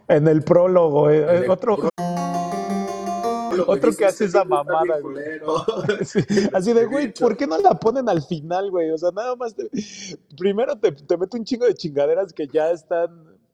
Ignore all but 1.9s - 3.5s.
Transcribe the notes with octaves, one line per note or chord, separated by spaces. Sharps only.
F3
C#4
F4
G3
G3
F4
F4
A#3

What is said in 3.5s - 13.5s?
otro que hace esa mamada. así de, güey, ¿por qué no la ponen al final, güey? O sea, nada más, primero te, te mete un chingo de chingaderas que ya están